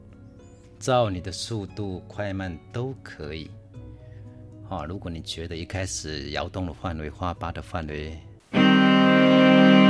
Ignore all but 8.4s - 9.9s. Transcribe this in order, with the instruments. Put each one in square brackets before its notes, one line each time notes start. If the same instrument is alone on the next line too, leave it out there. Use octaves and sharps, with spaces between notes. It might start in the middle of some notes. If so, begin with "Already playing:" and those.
[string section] D#3 G3 C4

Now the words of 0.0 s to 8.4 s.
照你的速度快慢都可以。啊，如果你觉得一开始摇动的范围、画八的范围